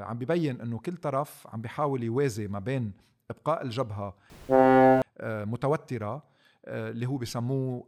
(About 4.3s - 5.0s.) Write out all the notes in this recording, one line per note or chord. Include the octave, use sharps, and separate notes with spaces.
C3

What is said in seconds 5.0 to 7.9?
آه، متوترة اللي هو بسموه